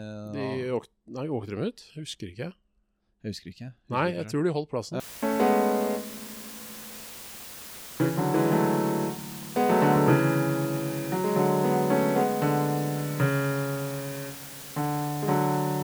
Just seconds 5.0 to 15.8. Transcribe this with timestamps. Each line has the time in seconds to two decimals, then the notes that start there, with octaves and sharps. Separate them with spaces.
5.22 A3 C#4
5.39 G#3 B3
8.00 C#3 E3
8.17 D3 F#3
8.34 E3 G#3
8.52 F#3 A3
9.56 G#3 B3
9.69 F#3 A3
9.82 D3
9.95 D3
10.08 C#3 E3
11.12 F#3
11.24 G#3
11.36 D3 F#3
11.64 G#3 B3
11.90 A3 C#4
12.16 G#3 B3
12.42 D3
13.20 C#3
14.76 D3
15.22 G#3
15.28 D3 F#3